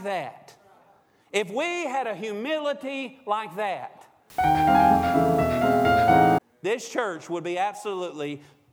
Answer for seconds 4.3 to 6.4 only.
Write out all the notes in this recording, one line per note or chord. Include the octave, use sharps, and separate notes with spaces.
F#5
D#3 G5
G5
G3 C4 F5
G#5
G5
F2
F5
C#3 E3 A3 E5
B2 E5
G#3 C4 F5
A2 F5
E3 G#3 C4 D#4 F#5